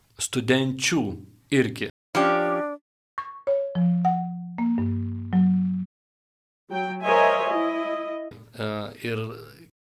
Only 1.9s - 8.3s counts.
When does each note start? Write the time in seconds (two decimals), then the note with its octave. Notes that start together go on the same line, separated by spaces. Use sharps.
2.15 F3 C#4 D4 G4
3.18 C#6
3.47 C#5
3.75 F3
4.05 F#5
4.58 A#3
4.78 G2
5.33 F#3
6.70 F#3 G5
7.02 A#4 C5 C#5 D#5 E5 G#5
7.48 E4 D#5